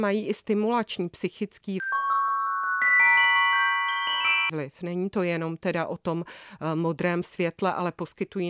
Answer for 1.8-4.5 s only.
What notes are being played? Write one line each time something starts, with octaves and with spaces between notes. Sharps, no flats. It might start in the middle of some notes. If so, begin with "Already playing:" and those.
Already playing: G6
C#6
E6
C#6
F#6
F#6
F#6 B6
A#5 D7
C#6 F#7
C#6
G6
G6
G6 G7
B5 F#7
E7
E6 D7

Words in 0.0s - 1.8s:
mají i stimulační psychický